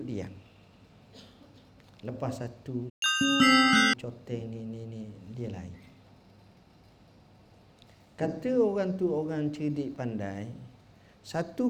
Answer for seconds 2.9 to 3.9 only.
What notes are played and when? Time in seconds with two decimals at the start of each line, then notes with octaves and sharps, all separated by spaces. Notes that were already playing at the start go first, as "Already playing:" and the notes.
3.02 D#6 G6 F7
3.21 C#4
3.40 C4 E6 B6 C7
3.73 A3 F#6 G6 C7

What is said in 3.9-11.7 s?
coteng ni ni ni dia lain kata orang tu orang cerdik pandai satu